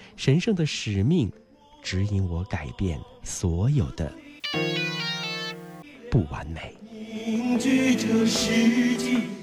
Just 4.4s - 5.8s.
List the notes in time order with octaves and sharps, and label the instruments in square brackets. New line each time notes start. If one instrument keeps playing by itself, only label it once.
[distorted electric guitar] D5
[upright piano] D#3 F3 [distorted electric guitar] C#5
[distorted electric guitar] B4
A#4
A4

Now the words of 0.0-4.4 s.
神圣的使命指引我改变所有的